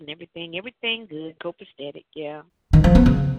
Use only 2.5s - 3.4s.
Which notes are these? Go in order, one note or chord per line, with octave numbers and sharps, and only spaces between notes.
D#3
F3
B3
C#3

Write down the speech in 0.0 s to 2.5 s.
and everything. Everything good, copacetic, yeah,